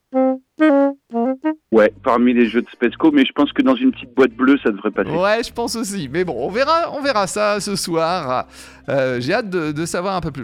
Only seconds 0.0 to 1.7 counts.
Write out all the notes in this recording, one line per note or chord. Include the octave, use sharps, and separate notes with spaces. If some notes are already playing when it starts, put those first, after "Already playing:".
C4
D#4
C#4
A#3
C4
D#4